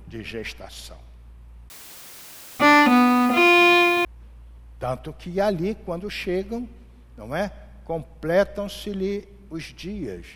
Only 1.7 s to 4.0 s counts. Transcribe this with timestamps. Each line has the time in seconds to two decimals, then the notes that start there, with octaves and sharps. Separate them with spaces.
2.61 D4
2.89 B3
3.33 F4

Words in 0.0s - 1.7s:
de gestação.